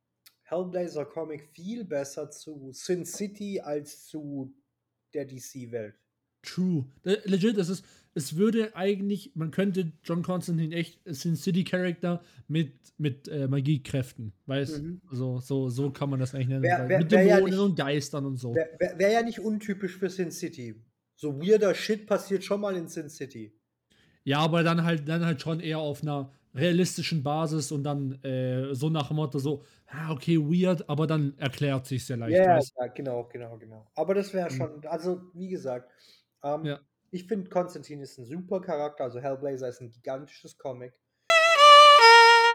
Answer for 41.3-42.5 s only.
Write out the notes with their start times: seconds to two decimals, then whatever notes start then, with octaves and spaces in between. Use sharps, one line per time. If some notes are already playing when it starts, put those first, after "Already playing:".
Already playing: E5
41.58 D5
42.01 A#4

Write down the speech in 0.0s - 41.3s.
Hellblazer Comic viel besser zu Sin City als zu der DC-Welt. True. Äh, Legit, es ist, es würde eigentlich, man könnte John Constantine echt Sin City Charakter mit, mit äh, Magiekräften, weißt Mhm. also, so, so kann man das eigentlich nennen. Wär- wär- mit wär ja Dämonen nicht- und Geistern und so. Wäre wär, wär ja nicht untypisch für Sin City. So weirder Shit passiert schon mal in Sin City. Ja, aber dann halt, dann halt schon eher auf einer realistischen Basis und dann äh, so nach dem Motto so, ah, okay, weird, aber dann erklärt sich sehr leicht. Ja, ja, genau, genau, genau. Aber das wäre Mhm. schon, also wie gesagt, ähm, Ja. ich finde Konstantin ist ein super Charakter, also Hellblazer ist ein gigantisches Comic.